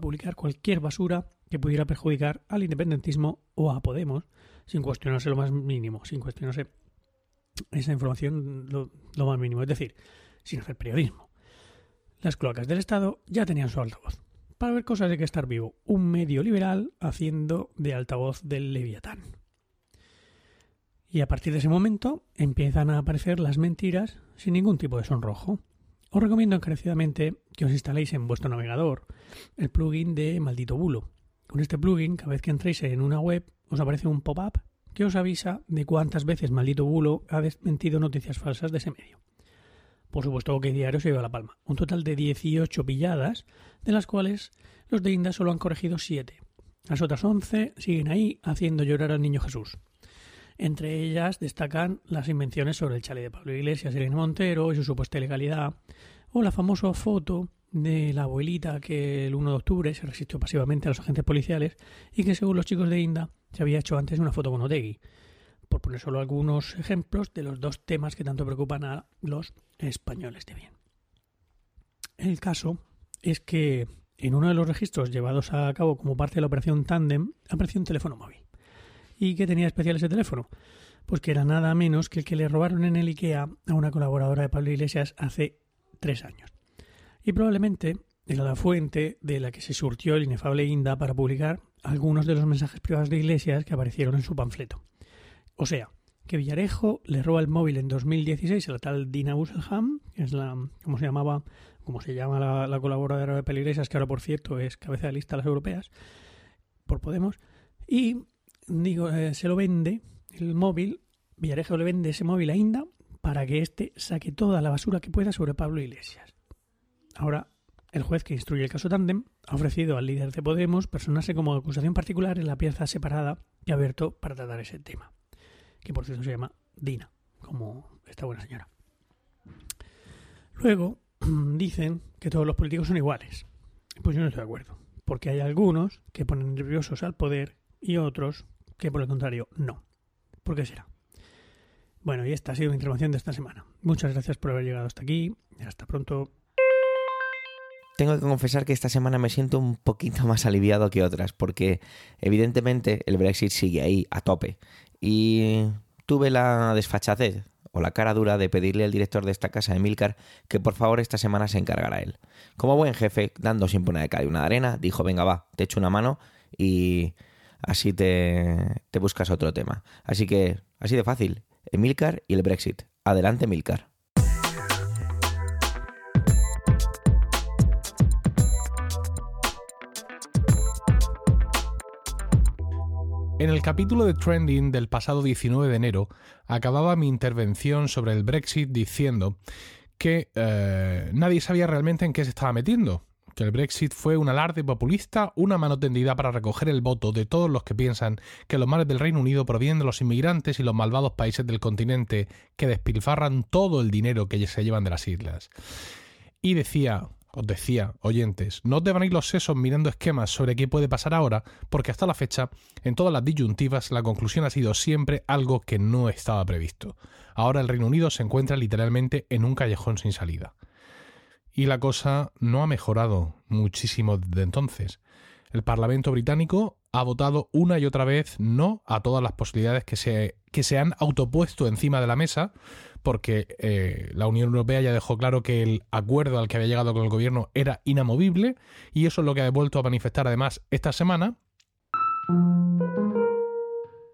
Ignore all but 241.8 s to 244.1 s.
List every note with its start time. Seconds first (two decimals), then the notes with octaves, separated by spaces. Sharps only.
241.94 E6
242.29 F3
242.81 B4
242.97 G#3
243.15 A#4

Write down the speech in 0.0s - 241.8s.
publicar cualquier basura que pudiera perjudicar al independentismo o a Podemos, sin cuestionarse lo más mínimo, sin cuestionarse esa información lo, lo más mínimo, es decir, sin hacer periodismo. Las cloacas del Estado ya tenían su altavoz para ver cosas de que estar vivo. Un medio liberal haciendo de altavoz del Leviatán. Y a partir de ese momento empiezan a aparecer las mentiras sin ningún tipo de sonrojo. Os recomiendo encarecidamente que os instaléis en vuestro navegador el plugin de Maldito Bulo. Con este plugin, cada vez que entréis en una web, os aparece un pop-up que os avisa de cuántas veces Maldito Bulo ha desmentido noticias falsas de ese medio. Por supuesto que Diario se lleva la palma. Un total de 18 pilladas, de las cuales los de Inda solo han corregido 7. Las otras 11 siguen ahí haciendo llorar al niño Jesús. Entre ellas destacan las invenciones sobre el chale de Pablo Iglesias Irene Montero y su supuesta ilegalidad, o la famosa foto de la abuelita que el 1 de octubre se resistió pasivamente a los agentes policiales y que según los chicos de Inda se había hecho antes una foto con Otegui por poner solo algunos ejemplos de los dos temas que tanto preocupan a los españoles de bien. El caso es que en uno de los registros llevados a cabo como parte de la operación Tandem apareció un teléfono móvil. ¿Y qué tenía especial ese teléfono? Pues que era nada menos que el que le robaron en el IKEA a una colaboradora de Pablo Iglesias hace tres años. Y probablemente era la fuente de la que se surtió el inefable Inda para publicar algunos de los mensajes privados de Iglesias que aparecieron en su panfleto. O sea, que Villarejo le roba el móvil en 2016 a la tal Dina Usselham, que es la, ¿cómo se llamaba? Como se llama la, colaboradora de Peligresas, que ahora por cierto es cabeza de lista de las europeas, por Podemos, y digo, eh, se lo vende el móvil, Villarejo le vende ese móvil a Inda para que éste saque toda la basura que pueda sobre Pablo Iglesias. Ahora, el juez que instruye el caso Tandem ha ofrecido al líder de Podemos personarse como acusación particular en la pieza separada que ha abierto para tratar ese tema que por cierto se llama Dina, como esta buena señora. Luego dicen que todos los políticos son iguales. Pues yo no estoy de acuerdo, porque hay algunos que ponen nerviosos al poder y otros que por el contrario no. ¿Por qué será? Bueno, y esta ha sido mi intervención de esta semana. Muchas gracias por haber llegado hasta aquí. Hasta pronto. Tengo que confesar que esta semana me siento un poquito más aliviado que otras, porque evidentemente el Brexit sigue ahí a tope y tuve la desfachatez o la cara dura de pedirle al director de esta casa, Emilcar, que por favor esta semana se encargara él. Como buen jefe, dando siempre una de cal y una de arena, dijo, venga va, te echo una mano y así te, te buscas otro tema. Así que, así de fácil, Emilcar y el Brexit. Adelante, Emilcar. En el capítulo de Trending del pasado 19 de enero acababa mi intervención sobre el Brexit diciendo que eh, nadie sabía realmente en qué se estaba metiendo, que el Brexit fue un alarde populista, una mano tendida para recoger el voto de todos los que piensan que los males del Reino Unido provienen de los inmigrantes y los malvados países del continente que despilfarran todo el dinero que se llevan de las islas. Y decía, os decía, oyentes, no os devanéis los sesos mirando esquemas sobre qué puede pasar ahora, porque hasta la fecha, en todas las disyuntivas, la conclusión ha sido siempre algo que no estaba previsto. Ahora el Reino Unido se encuentra literalmente en un callejón sin salida. Y la cosa no ha mejorado muchísimo desde entonces. El Parlamento británico ha votado una y otra vez no a todas las posibilidades que se, que se han autopuesto encima de la mesa, porque eh, la Unión Europea ya dejó claro que el acuerdo al que había llegado con el gobierno era inamovible, y eso es lo que ha vuelto a manifestar además esta semana.